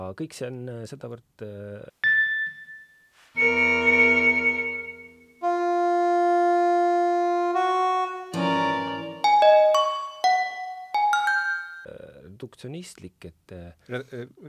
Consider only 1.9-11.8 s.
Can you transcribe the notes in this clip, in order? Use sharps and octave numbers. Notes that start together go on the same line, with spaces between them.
A6
E2 A#4 C#7
F4
F#4
G#2 E3 F3 C#4 A#4 D5
G#5
D#5
C#6
F#5
G#5
F6
G6